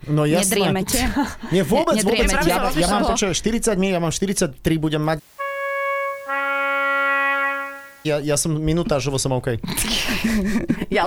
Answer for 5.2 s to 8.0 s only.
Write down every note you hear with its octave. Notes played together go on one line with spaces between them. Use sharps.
C#5
C#4